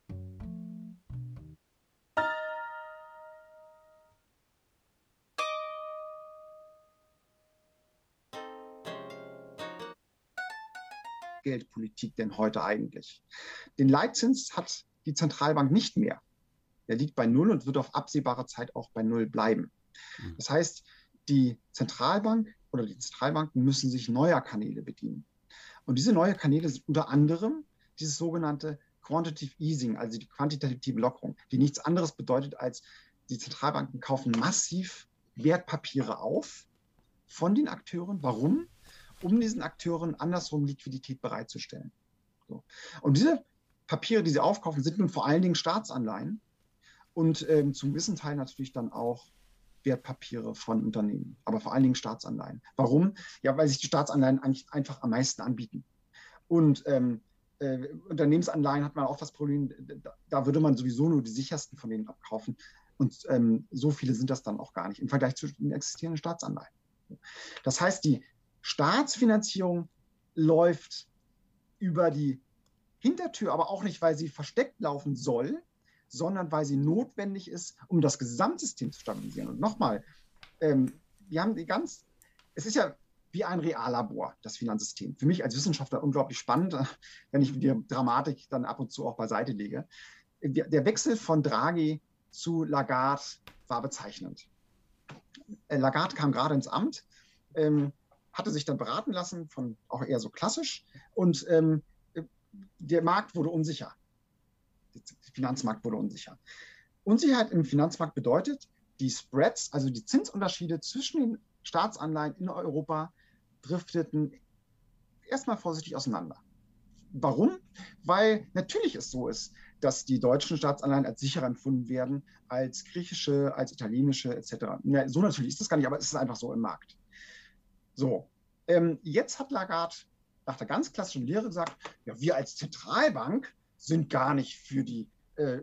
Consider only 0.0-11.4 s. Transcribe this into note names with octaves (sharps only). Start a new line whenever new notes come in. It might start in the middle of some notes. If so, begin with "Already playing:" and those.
F#2
F3 A3
B2 D3
D#2
D#5 A#5 F6 A6
D#5 D6
C4 D#4 A4
C3 F3 G#3 C#4 C5
F5
F3 D#4 F#4 C#5
A#3 F#5
F#5
A5
F#5
G#5
A#5
F4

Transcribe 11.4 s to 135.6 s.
Geldpolitik denn heute eigentlich? Den Leitzins hat die Zentralbank nicht mehr. Der liegt bei Null und wird auf absehbare Zeit auch bei Null bleiben. Mhm. Das heißt, die Zentralbank oder die Zentralbanken müssen sich neuer Kanäle bedienen. Und diese neuen Kanäle sind unter anderem dieses sogenannte Quantitative Easing, also die quantitative Lockerung, die nichts anderes bedeutet als die Zentralbanken kaufen massiv Wertpapiere auf von den Akteuren. Warum? Um diesen Akteuren andersrum Liquidität bereitzustellen. So. Und diese Papiere, die sie aufkaufen, sind nun vor allen Dingen Staatsanleihen und ähm, zum gewissen Teil natürlich dann auch Wertpapiere von Unternehmen, aber vor allen Dingen Staatsanleihen. Warum? Ja, weil sich die Staatsanleihen eigentlich einfach am meisten anbieten. Und ähm, äh, Unternehmensanleihen hat man auch das Problem, da, da, würde man sowieso nur die sichersten von denen abkaufen. Und ähm, so viele sind das dann auch gar nicht im Vergleich zu den existierenden Staatsanleihen. Das heißt, die Staatsfinanzierung läuft über die Hintertür, aber auch nicht, weil sie versteckt laufen soll, sondern weil sie notwendig ist, um das Gesamtsystem zu stabilisieren. Und nochmal, ähm, wir haben die ganz, es ist ja wie ein Reallabor, das Finanzsystem. Für mich als Wissenschaftler unglaublich spannend, wenn ich die Dramatik dann ab und zu auch beiseite lege. Der Wechsel von Draghi zu Lagarde war bezeichnend. Äh, Lagarde kam gerade ins Amt, ähm, hatte sich dann beraten lassen von auch eher so klassisch und ähm, der Markt wurde unsicher der Finanzmarkt wurde unsicher. Unsicherheit im Finanzmarkt bedeutet, die Spreads, also die Zinsunterschiede zwischen den Staatsanleihen in Europa, drifteten erstmal vorsichtig auseinander. Warum? Weil natürlich es so ist, dass die deutschen Staatsanleihen als sicherer empfunden werden als griechische, als italienische etc. Ja, so natürlich ist das gar nicht, aber es ist einfach so im Markt. So, ähm, jetzt hat Lagarde nach der ganz klassischen Lehre gesagt, ja, wir als Zentralbank sind gar nicht für die äh,